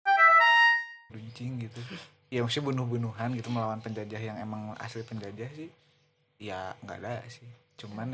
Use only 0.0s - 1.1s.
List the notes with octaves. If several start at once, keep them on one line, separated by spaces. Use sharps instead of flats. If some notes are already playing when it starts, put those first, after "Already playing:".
G5
E5
E5
A#5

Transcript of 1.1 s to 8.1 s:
runcing gitu. Ya maksudnya bunuh-bunuhan gitu melawan penjajah yang emang asli penjajah sih ya nggak ada sih. Cuman